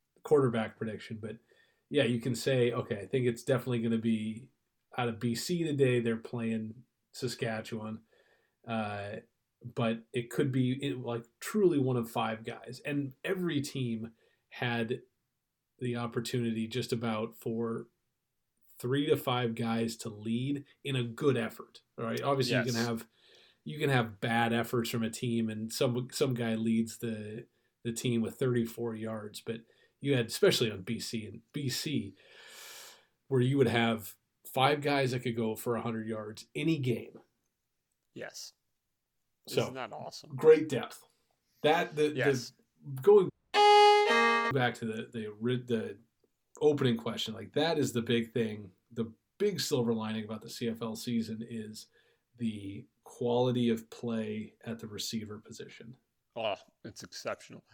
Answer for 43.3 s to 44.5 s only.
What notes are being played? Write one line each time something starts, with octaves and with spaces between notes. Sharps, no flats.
G#4
A#3 D#5